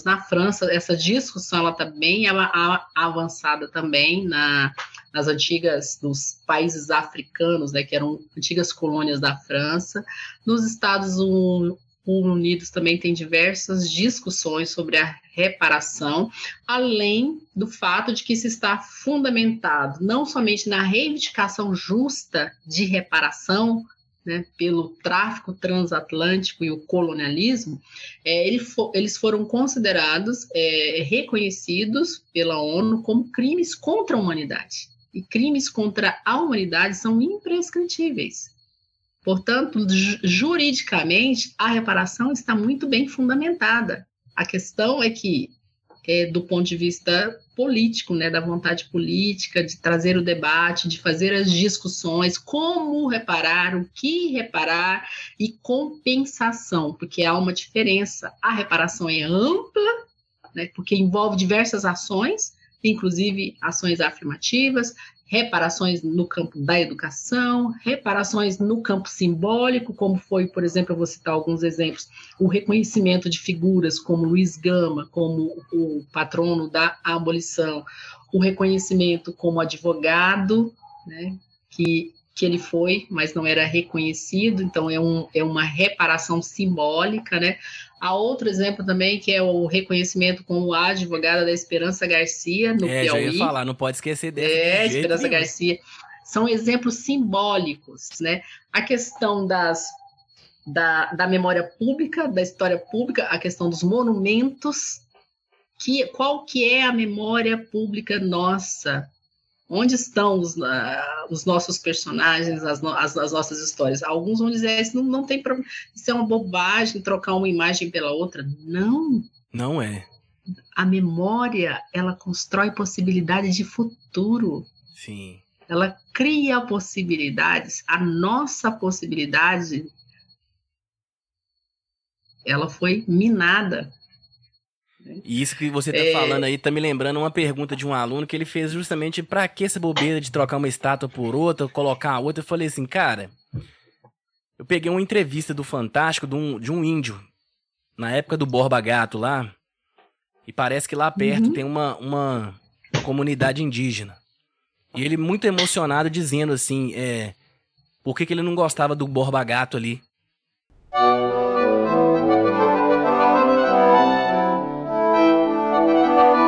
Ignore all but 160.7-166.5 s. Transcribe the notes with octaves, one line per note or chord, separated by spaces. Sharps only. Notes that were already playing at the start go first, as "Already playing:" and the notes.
B2 D5 F#5
G3 B3
A2 B4 D5
E3 C5 E5
B3
A2 E5 G5
D5 F#5
G3 D4 B4 D5
A4 C5
D3 G4 B4
B4 D5
G3 B3 D4 C5 E5
B4 D5
C3 C5 E5
E5
F#5
G3 B3 E4 E5 G5
C3 F#5 A5
F#3 C4 E4
D3
A3 E4
E3 E5 G5
A3 D4
E3 D5 F#5
E5 G5
F#5
B3 D4 E5 G5
D5 F#5
E3 B4 D5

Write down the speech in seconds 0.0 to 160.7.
Na França, essa discussão ela está bem avançada também na, nas antigas, nos países africanos, né, que eram antigas colônias da França. Nos Estados Unidos também tem diversas discussões sobre a reparação, além do fato de que isso está fundamentado não somente na reivindicação justa de reparação, né, pelo tráfico transatlântico e o colonialismo, é, ele for, eles foram considerados, é, reconhecidos pela ONU como crimes contra a humanidade. E crimes contra a humanidade são imprescritíveis. Portanto, juridicamente, a reparação está muito bem fundamentada. A questão é que, é, do ponto de vista político, né, da vontade política, de trazer o debate, de fazer as discussões, como reparar, o que reparar e compensação, porque há uma diferença. A reparação é ampla, né, porque envolve diversas ações, inclusive ações afirmativas, reparações no campo da educação, reparações no campo simbólico, como foi, por exemplo, eu vou citar alguns exemplos, o reconhecimento de figuras como Luiz Gama, como o patrono da abolição, o reconhecimento como advogado, né, que que ele foi, mas não era reconhecido, então é, um, é uma reparação simbólica, né? Há outro exemplo também, que é o reconhecimento como a advogada da Esperança Garcia, no é, Piauí. É, já ia falar, não pode esquecer desse É, de Esperança nenhum. Garcia. São exemplos simbólicos, né? A questão das da, da memória pública, da história pública, a questão dos monumentos, que, qual que é a memória pública nossa, Onde estão os, uh, os nossos personagens, as, no, as, as, nossas histórias? Alguns vão dizer, isso não, não tem problema, isso é uma bobagem, trocar uma imagem pela outra. Não. Não é. A memória, ela constrói possibilidades de futuro. Sim. Ela cria possibilidades. A nossa possibilidade, ela foi minada e isso que você tá é... falando aí tá me lembrando uma pergunta de um aluno que ele fez justamente para que essa bobeira de trocar uma estátua por outra, colocar a outra. Eu falei assim, cara, eu peguei uma entrevista do Fantástico de um, de um índio, na época do Borba Gato lá, e parece que lá perto uhum. tem uma, uma comunidade indígena. E ele muito emocionado dizendo assim, é, por que, que ele não gostava do Borba Gato ali.